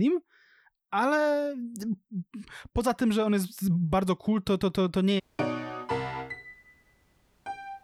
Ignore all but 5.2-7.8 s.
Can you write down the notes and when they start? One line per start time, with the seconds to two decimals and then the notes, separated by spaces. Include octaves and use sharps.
5.39 B2 D#4 C#5 D5 F#5 D7
5.89 C2 A#4 A5 B5
6.30 B6
7.46 G5